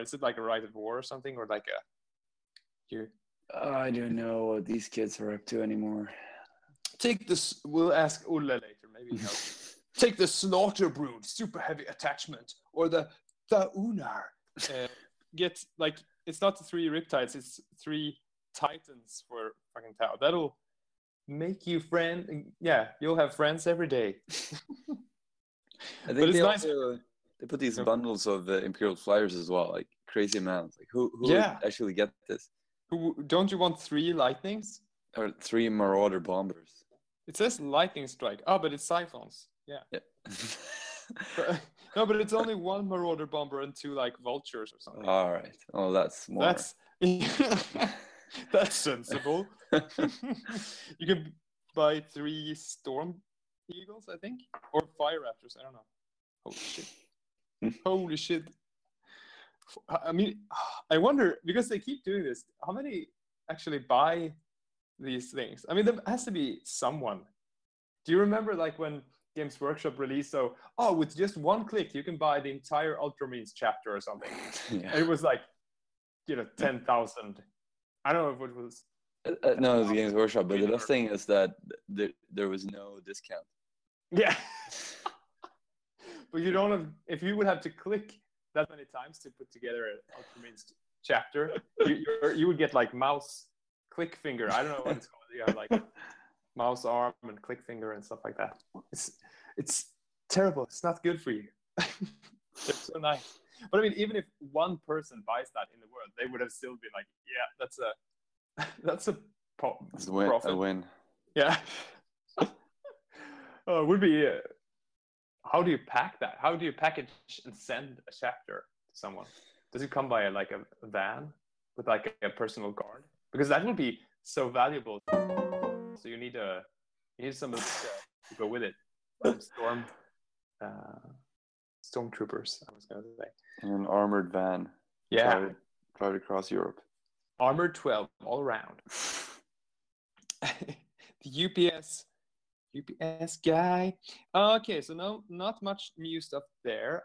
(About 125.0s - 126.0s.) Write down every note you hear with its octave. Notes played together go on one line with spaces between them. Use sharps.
D#5
F#3 D5
C#5
F#3 C5
C#5
A#3 C5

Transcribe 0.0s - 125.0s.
Is it like a rite of war or something, or like a you Oh, I don't know what these kids are up to anymore. Take this? We'll ask Ulle later. Maybe he knows. take the slaughter brood super heavy attachment or the the unar uh, get like it's not the three riptides it's three titans for fucking tau that'll make you friend yeah you'll have friends every day I But think it's they nice- also they put these bundles of uh, Imperial Flyers as well, like crazy amounts. Like who who Yeah. would actually get this? Who- don't you want three lightnings Or three Marauder bombers. It says lightning strike oh but it's siphons yeah Yeah. But- no but it's only one marauder bomber and two like vultures or something All right. Oh, that's more. that's that's sensible you can buy three storm eagles, I think, or fire raptors. I don't know. Holy shit! Holy shit! I mean, I wonder because they keep doing this. How many actually buy these things? I mean, there has to be someone. Do you remember like when Games Workshop released? So, oh, with just one click, you can buy the entire Ultramarines chapter or something. yeah. It was like, you know, ten thousand. I don't know if it was Uh, uh, no, it's Games Workshop. But the best thing is that there, there was no discount. Yeah. but you don't have, if you would have to click that many times to put together an Ultramarines chapter, you, you're, you would get like mouse click finger. I don't know what it's called. You have like mouse arm and click finger and stuff like that. It's, it's terrible. It's not good for you. They're so nice. But I mean, even if one person buys that in the world, they would have still been like, yeah, that's a, that's a po- It's a win. profit. A win. Yeah. oh, it would be. Uh, how do you pack that? How do you package and send a chapter to someone? Does it come by a, like a van with like a, personal guard? Because that would be so valuable.